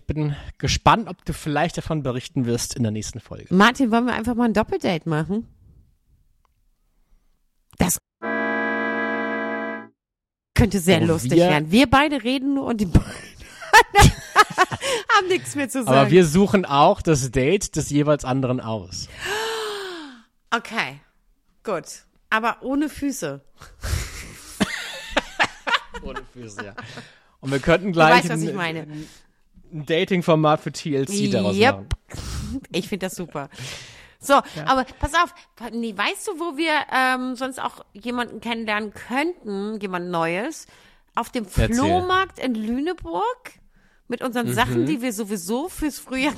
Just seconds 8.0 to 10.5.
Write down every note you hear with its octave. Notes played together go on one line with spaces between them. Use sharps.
A#2 A3 C#4 E4 G4 G#4